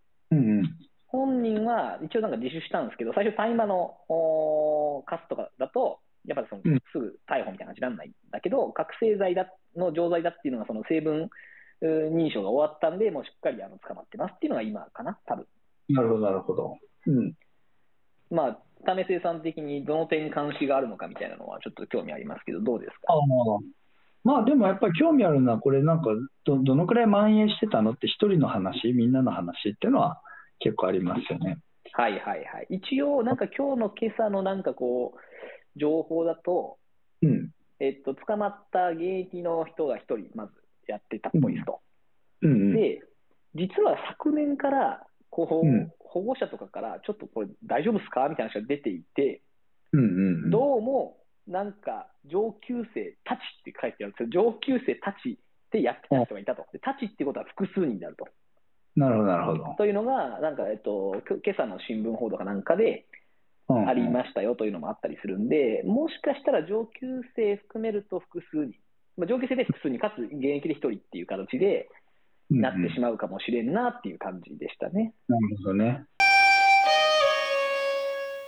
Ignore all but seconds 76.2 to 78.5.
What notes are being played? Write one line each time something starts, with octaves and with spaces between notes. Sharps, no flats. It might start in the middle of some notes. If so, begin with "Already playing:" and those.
Already playing: G5
D#5
C#5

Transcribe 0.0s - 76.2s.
うんうん、本人は一応なんか自首したんですけど、最初、大麻のカスとかだと、やっぱりそのすぐ逮捕みたいな感じにならないんだけど、うん、覚醒剤だの錠剤だっていうのが、その成分認証が終わったんで、もうしっかりあの捕まってますっていうのが今かな、多分。なるほど、なるほど。うん、まあ、為末さん的にどの点監視があるのかみたいなのはちょっと興味ありますけど、どうですか？あまあでもやっぱり興味あるのは、これなんかど、どのくらい蔓延してたのって、一人の話、みんなの話っていうのは結構ありますよね。はいはいはい。一応、なんか今日の今朝のなんかこう、情報だと、うん、えっと、捕まった現役の人が一人、まずやってたっぽいですと。うんうん、で、実は昨年からこう、うん、保護者とかから、ちょっとこれ大丈夫ですか？みたいな話が出ていて、うんうんうん、どうもなんか上級生たちって書いてあるんですけど、上級生たちってやってた人がいたと。でたちってことは複数人であると。なるほど、なるほど。というのが、なんか、えっと、今朝の新聞報道かなんかで、ありましたよというのもあったりするんで、もしかしたら上級生含めると複数人、まあ、上級生で複数人、かつ現役で1人っていう形で なってしまうかもしれんなっていう感じでしたね。なるほどね。